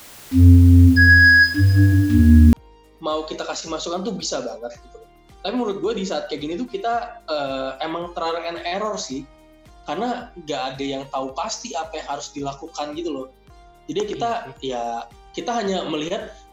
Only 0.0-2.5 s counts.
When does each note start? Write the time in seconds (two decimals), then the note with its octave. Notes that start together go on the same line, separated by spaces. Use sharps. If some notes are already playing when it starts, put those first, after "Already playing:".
0.34 F2
0.97 G#6
1.56 G2
2.12 D#2